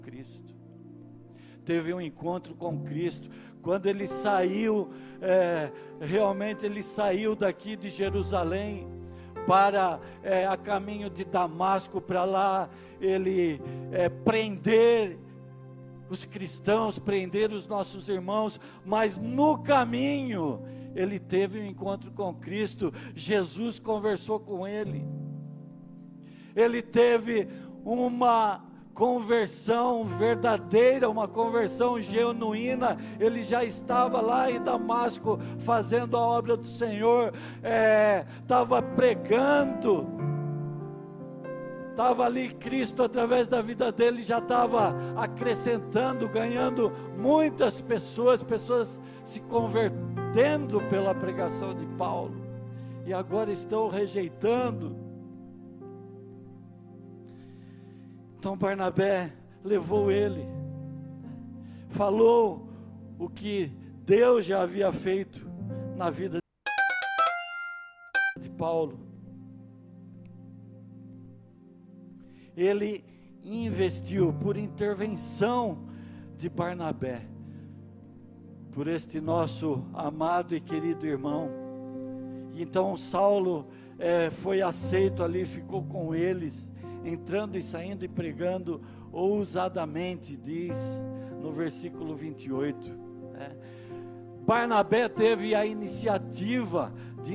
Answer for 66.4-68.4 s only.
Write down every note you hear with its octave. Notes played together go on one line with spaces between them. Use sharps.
G#5
G5
F#5
G5
E5
F5
G5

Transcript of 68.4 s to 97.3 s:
de Paulo. Ele investiu por intervenção de Barnabé, por este nosso amado e querido irmão. Então Saulo é, foi aceito ali, ficou com eles, entrando e saindo e pregando ousadamente, diz no versículo 28. Né? Barnabé teve a iniciativa de